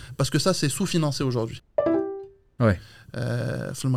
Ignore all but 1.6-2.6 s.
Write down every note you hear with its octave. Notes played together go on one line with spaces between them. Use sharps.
D5
E4
G4